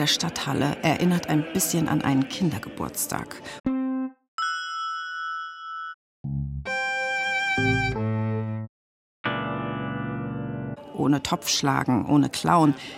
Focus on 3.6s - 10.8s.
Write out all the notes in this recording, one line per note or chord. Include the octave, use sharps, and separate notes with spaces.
C4
E6 F#6
C#2
C5 G5
A1 C3 G4
A2 A4
C#2 A#2 E3 D4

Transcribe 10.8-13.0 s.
Ohne Topfschlagen, ohne Klauen.